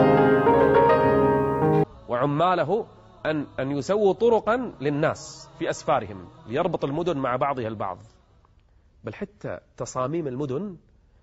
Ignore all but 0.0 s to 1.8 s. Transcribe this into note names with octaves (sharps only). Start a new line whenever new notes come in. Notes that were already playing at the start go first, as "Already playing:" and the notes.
Already playing: C#2 C3 D#3 G#3 G#4 C5 D#5 F5
G#4
D#2 C#3 G#3 A#4
C#5
G#4 C5
A#4 C#5
C5 D#5
D#2 C#3 G#3
D#3 G#3